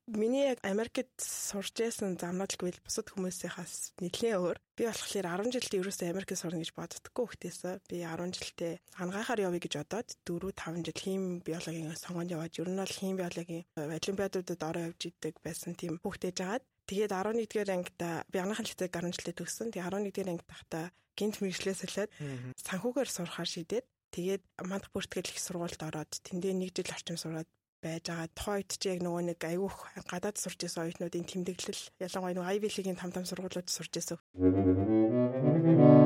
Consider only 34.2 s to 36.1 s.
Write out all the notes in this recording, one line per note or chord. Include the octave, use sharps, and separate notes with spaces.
F#2
G2
F#2
G2
A2
B2
C3
B2 D3
C3 E3
C3 E3
B2 D3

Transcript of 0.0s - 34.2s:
миний яг Америкт сурч байсан замнууд гэвэл бусад хүмүүсийнхээс нэлээд өөр. Би болохоор 10 жилдээ ерөөсөө Америкт сурна гэж боддоггүй хөхтэйсээ. Би 10 жилдээ ангаахаар явъя гэж бодоод 4 5 жил хим биологийн сонгонд яваад ер нь бол хим биологийн олимпиадуудад ороо явж идэг байсан тийм хөхтэйж агаад Тэгээд 11-р ангида би анхны хэлтэйг 10 жилдээ төгссөн. Тэгээд 11-р ангид тахта гинт мэрэгчлээ солиод санхүүгээр сурахаар шийдээд тэгээд мандах бүртгэл их сургуульд ороод тэндээ нэг жил орчим сураад байж байгаа. Тухайн үед ч яг нөгөө нэг айгүйх гадаад сурч исэн оюутнуудын тэмдэглэл ялангуяа нөгөө Ivy League-ийн том том сургуулиуд сурч исэн